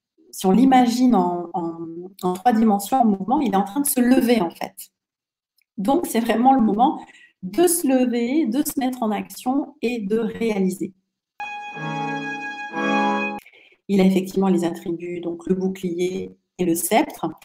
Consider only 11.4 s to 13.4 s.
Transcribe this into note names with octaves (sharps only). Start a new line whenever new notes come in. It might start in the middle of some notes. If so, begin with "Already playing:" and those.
Already playing: G#5
D#3 A3 C#4 G#5
E3 G#3 C#4 G#5